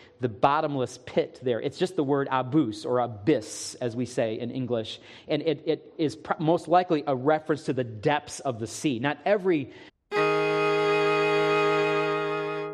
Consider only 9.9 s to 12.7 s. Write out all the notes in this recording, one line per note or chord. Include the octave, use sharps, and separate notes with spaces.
D#3 G#4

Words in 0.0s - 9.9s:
the bottomless pit there. It's just the word abus or abyss, as we say in English. And it, it is pr- most likely a reference to the depths of the sea. Not every